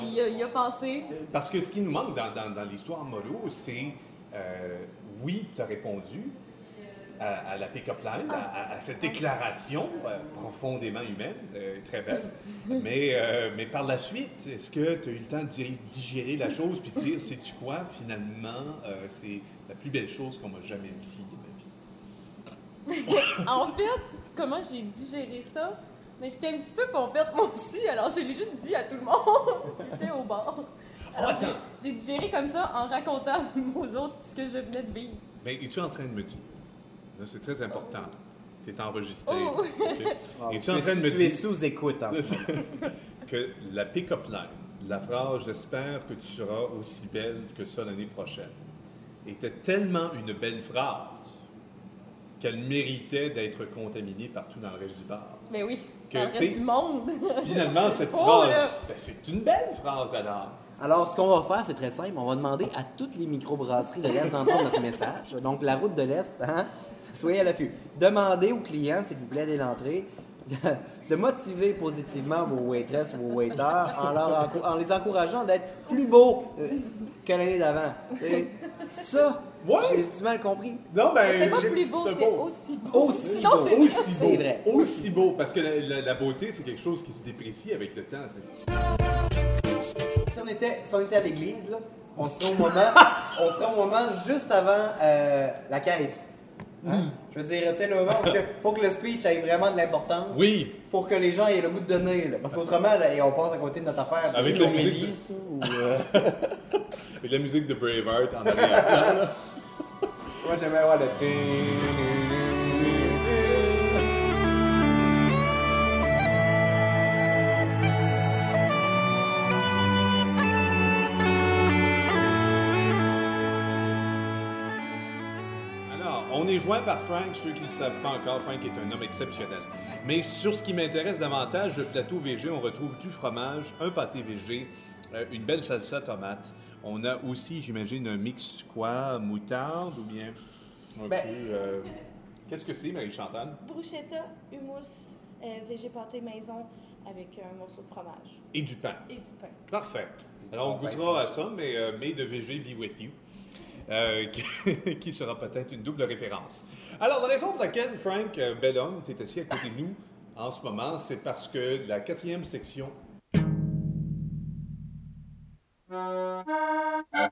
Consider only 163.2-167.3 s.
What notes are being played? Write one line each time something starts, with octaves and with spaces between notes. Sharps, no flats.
D1 D#3 F3 G#3
F#3
D#4
G#2 D4 F5 F#5 G6